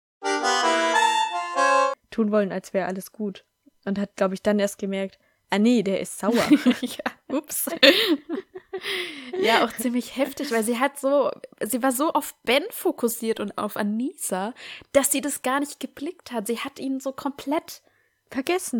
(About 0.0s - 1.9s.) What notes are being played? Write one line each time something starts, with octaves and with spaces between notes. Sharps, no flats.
D4 G4 A#4
B3 F4 G4
A#3 E4 B4
A5 A#5
F4
C#4 C5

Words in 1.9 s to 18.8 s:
tun wollen, als wäre alles gut. Und hat, glaube ich, dann erst gemerkt, ah nee, der ist sauer. ja, ups. ja, auch ziemlich heftig, weil sie hat so, sie war so auf Ben fokussiert und auf Anissa, dass sie das gar nicht geblickt hat. Sie hat ihn so komplett, Vergessen.